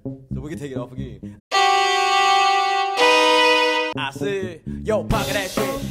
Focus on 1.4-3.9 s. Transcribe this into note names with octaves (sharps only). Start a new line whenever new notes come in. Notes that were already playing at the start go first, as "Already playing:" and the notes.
F#4 G4
D#4 B4